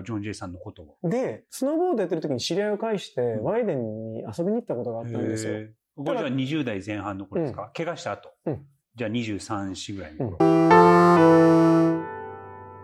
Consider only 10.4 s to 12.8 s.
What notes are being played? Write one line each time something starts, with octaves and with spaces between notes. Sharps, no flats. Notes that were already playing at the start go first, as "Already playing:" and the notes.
Already playing: E3 G4
F3 A4
E3 B4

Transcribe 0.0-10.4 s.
ジョン・ジェイさんのことを。で、スノーボードやってる時に知り合いを介して、うん。ワイデンに遊びに行ったことがあったんですよ。これじゃあ20代前半の頃ですか、怪我した後。うんじゃあ23、4ぐらいの。